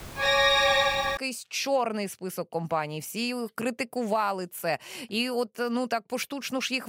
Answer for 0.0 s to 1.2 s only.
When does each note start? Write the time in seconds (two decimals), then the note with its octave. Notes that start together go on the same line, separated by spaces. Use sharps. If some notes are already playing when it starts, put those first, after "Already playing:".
0.19 C#5 G#5 D6 A#6